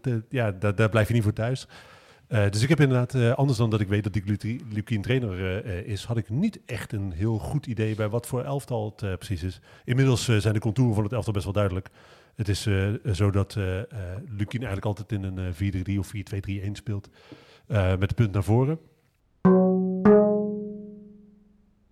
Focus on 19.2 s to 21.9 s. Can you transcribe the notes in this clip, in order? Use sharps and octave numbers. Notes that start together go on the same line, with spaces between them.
F#3
G#3